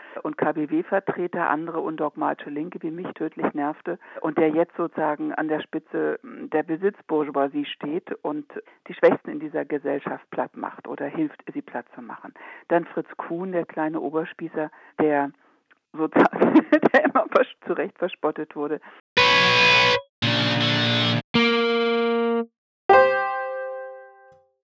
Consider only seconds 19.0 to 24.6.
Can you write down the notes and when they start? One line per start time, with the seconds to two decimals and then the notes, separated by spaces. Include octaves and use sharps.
19.18 B4 C#5
20.23 A#2 C#3 D4
20.61 D3
21.35 A#3
22.89 G4 C5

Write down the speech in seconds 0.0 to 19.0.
und KBW-Vertreter andere undogmatische Linke wie mich tödlich nervte und der jetzt sozusagen an der Spitze der Besitzbourgeoisie steht und die Schwächsten in dieser Gesellschaft platt macht oder hilft, sie platt zu machen. Dann Fritz Kuhn, der kleine Oberspießer, der sozusagen, der immer zu Recht verspottet wurde,